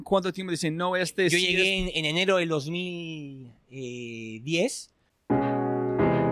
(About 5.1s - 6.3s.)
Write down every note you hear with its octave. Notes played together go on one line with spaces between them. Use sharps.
B2 G#3 C#4 F#4
E2 C3 E3 G#3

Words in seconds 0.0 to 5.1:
cuánto tiempo dicen, no, este yo llegué en, en enero del 2010,